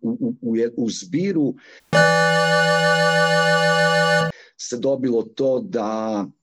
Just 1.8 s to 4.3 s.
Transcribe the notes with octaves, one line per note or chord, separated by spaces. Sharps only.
E3 D5 F#6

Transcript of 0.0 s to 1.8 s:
u, u, u zbiru